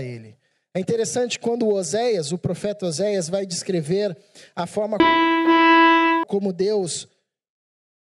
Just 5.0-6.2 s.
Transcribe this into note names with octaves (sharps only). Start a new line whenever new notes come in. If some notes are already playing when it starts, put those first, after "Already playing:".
Already playing: E4
E4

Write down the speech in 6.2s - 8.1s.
como Deus